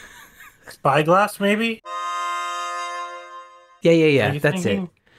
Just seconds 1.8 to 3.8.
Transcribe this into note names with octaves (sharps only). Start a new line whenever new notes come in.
F4 C5 D#5